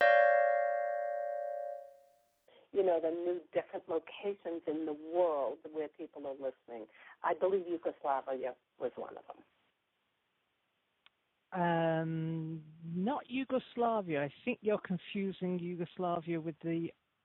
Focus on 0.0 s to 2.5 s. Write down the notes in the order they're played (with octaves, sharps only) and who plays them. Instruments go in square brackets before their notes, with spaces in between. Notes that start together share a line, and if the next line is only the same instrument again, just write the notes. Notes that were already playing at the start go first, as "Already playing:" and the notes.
[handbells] C#5 D5 F5 G6 A#6